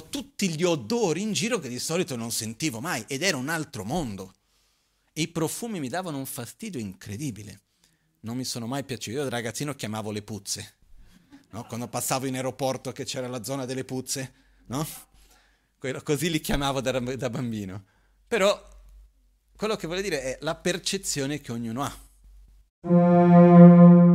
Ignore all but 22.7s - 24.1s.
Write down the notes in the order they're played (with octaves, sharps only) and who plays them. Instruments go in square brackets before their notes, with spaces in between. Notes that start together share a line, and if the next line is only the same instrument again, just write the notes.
[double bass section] F3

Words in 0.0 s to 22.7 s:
tutti gli odori in giro che di solito non sentivo mai ed era un altro mondo. E i profumi mi davano un fastidio incredibile. Non mi sono mai piaciuti. Io da ragazzino chiamavo le puzze. No? Quando passavo in aeroporto che c'era la zona delle puzze, no? Quello, così li chiamavo da, da bambino. Però quello che voglio dire è la percezione che ognuno ha.